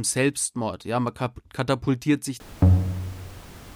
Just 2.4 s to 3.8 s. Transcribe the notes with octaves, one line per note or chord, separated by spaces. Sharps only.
F#2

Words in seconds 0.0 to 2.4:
Selbstmord, ja, man katapultiert sich